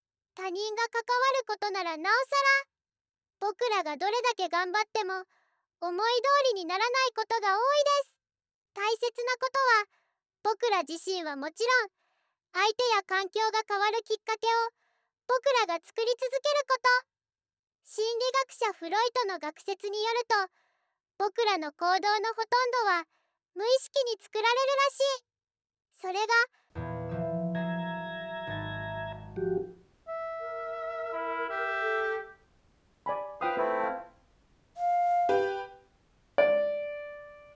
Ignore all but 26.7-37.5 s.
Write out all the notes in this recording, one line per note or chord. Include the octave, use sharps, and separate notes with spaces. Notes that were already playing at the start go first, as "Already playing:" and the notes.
E2 A#2
E3 F3 E6
F#3 G#4 E5 A#5 E6 G#6
G#1 A6
F3 F#4 G4
E5
A#4
E4
G4 E5
A4
D5 G#5 B5
F4 B4 C5 F5 G5 D#6
A3 C4 E4 B4 B5
F5 A5
F5
G4 B4
D5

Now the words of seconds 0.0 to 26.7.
他人が関わることならなおさら、僕らがどれだけ頑張っても、思い通りにならないことが多いです。大切なことは、僕ら自身はもちろん、相手や環境が変わるきっかけを、僕らが作り続けること。心理学者フロイトの学説によると、僕らの行動のほとんどは、無意識に作られるらしい。それが、